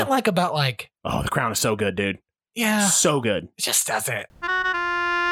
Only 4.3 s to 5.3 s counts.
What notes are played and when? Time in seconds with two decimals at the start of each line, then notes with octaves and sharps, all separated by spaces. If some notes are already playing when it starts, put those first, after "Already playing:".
4.43 F4
4.48 F#4
4.64 F#4
4.74 F4